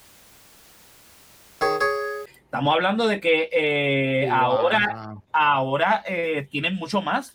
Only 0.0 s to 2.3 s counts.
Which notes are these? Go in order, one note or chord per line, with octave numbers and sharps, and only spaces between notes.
D#3 G#4 C#5
G#4 C#5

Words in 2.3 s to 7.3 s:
Estamos hablando de que eh, ahora, Wow. ahora eh, tienen mucho más.